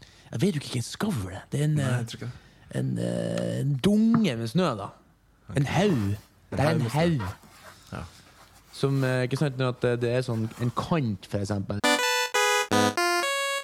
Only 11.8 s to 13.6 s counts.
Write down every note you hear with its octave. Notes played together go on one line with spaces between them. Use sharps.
B3 D4 D5
B4 A5
G#4 B4
G#2 B3
F4
C#5